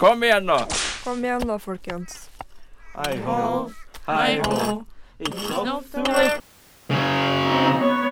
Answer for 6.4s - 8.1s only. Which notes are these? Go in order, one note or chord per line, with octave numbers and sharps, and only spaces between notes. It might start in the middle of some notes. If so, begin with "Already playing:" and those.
C#3 F#3
C4 D#4
B3 C#5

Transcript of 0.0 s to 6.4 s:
Kom igjen, nå. Kom igjen da, folkens. Hei hei ho. It's off to way